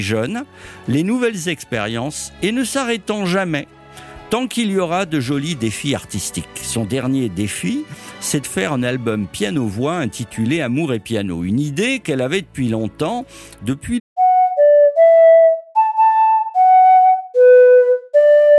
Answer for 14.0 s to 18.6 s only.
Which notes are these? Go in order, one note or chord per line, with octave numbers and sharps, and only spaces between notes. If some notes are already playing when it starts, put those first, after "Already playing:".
F#5
D5
E5
A5
A5
F#5
B4
D5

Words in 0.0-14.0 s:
jeunes, les nouvelles expériences et ne s'arrêtant jamais tant qu'il y aura de jolis défis artistiques. Son dernier défi, c'est de faire un album piano-voix intitulé Amour et piano. Une idée qu'elle avait depuis longtemps, depuis